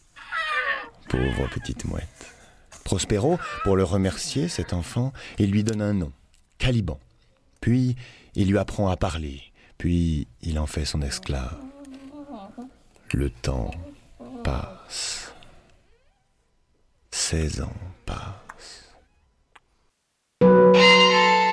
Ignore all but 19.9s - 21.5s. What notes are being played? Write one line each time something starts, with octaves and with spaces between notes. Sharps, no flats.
F#3 B4
A#5 C6
A4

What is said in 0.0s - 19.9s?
Pauvre petite mouette. Prospero, pour le remercier, cet enfant, il lui donne un nom, Caliban. Puis il lui apprend à parler, puis il en fait son esclave. Le temps passe. 16 ans passent.